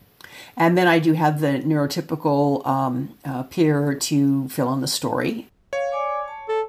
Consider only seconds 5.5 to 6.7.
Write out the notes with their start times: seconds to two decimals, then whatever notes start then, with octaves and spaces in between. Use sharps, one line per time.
5.73 C#5 F5
5.92 D5 G#5 D6
6.28 A5
6.49 A4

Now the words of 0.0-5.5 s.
And then I do have the neurotypical um, uh, peer to fill in the story,